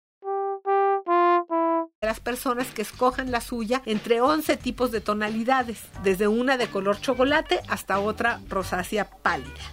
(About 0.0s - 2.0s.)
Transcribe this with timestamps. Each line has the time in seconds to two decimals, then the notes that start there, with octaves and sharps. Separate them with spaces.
0.25 G4
0.67 G4
1.08 F4
1.51 E4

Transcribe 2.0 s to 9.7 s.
a las personas que escojan la suya entre 11 tipos de tonalidades, desde una de color chocolate hasta otra rosácea pálida.